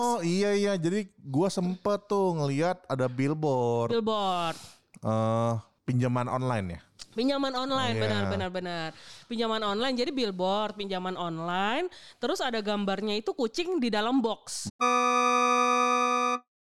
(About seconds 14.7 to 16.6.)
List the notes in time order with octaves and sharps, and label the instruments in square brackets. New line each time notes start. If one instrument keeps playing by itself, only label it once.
[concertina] B3 D6 D#6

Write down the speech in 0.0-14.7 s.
Oh iya iya jadi gua sempet tuh ngelihat ada billboard Billboard. eh pinjaman online ya. Pinjaman online, Iya. benar benar benar. Pinjaman online jadi billboard, pinjaman online, terus ada gambarnya itu kucing di dalam box.